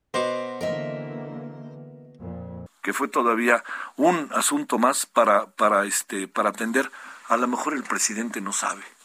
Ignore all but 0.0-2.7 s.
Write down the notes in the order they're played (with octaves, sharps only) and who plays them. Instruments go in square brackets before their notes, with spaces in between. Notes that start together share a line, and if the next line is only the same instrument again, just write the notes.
[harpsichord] B2 F#4 D6 [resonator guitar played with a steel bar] C5 [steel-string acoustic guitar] D#5
[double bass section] D3 E3 A#3 [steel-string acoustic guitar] A#4 D#5 E5
[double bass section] F2 A#2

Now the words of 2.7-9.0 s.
que fue todavía un asunto más para, para, este, para atender, a lo mejor el presidente no sabe,